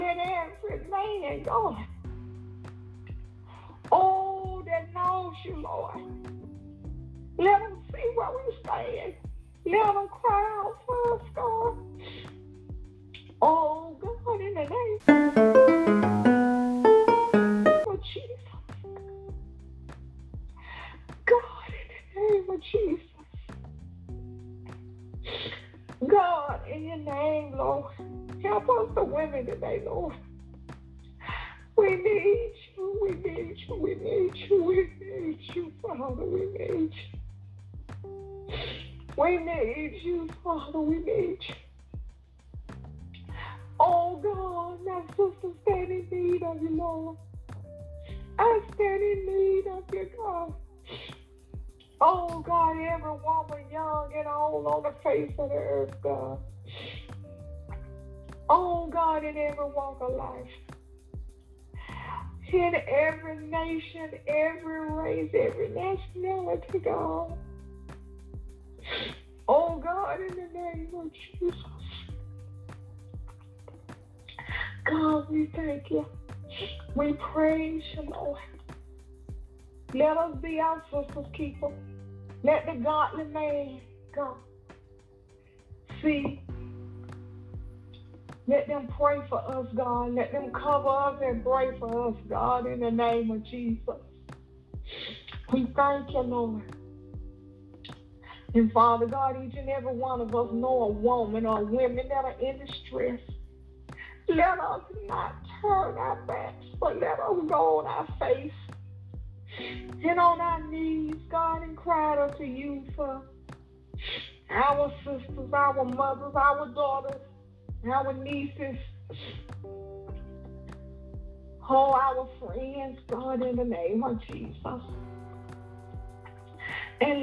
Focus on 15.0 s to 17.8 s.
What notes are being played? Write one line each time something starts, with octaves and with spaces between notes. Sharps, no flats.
D4
A3
C5
E4
G#3
G#2
B3
A4
A#4
G#3
D#5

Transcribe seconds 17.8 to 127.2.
of Jesus. God, in the name of Jesus. God, in your name, Lord, help us the women today, Lord. We need you, we need you, we need you, we need you, Father, we need you. We need you, Father, we need you. Oh God, my sister stand in need of you, Lord. I stand in need of your God. Oh God, every woman, young and old, on the face of the earth, God. Oh God, in every walk of life. In every nation, every race, every nationality, God. Oh God, in the name of Jesus. God, we thank you. We praise you, Lord. Let us be our sister's keeper. Let the godly man go. See, let them pray for us, God. Let them cover us and pray for us, God, in the name of Jesus. We thank you, Lord. And Father God, each and every one of us know a woman or women that are in distress. Let us not turn our backs, but let us go on our face Get on our knees, God, and cry unto you for our sisters, our mothers, our daughters, our nieces, all our friends, God, in the name of Jesus. And